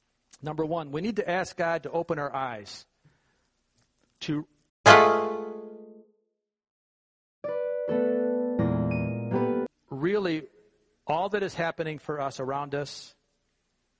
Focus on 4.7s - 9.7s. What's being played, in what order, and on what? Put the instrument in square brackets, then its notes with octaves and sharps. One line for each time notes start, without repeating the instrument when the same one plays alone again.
[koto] G#3 A3 F4 B4 D#5 F#5
[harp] B4 D5
A3 B3 A4 B4
E2 A#2 G#3 A#3 D5 A#6
D#7
A#3 B3 G4 A4 B4